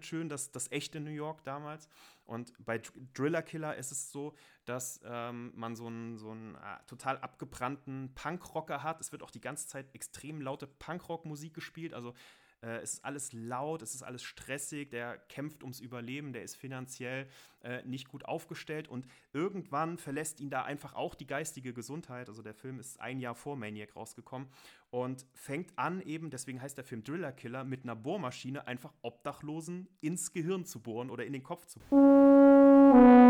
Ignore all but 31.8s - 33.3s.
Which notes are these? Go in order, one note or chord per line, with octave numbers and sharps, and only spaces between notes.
C#4
B3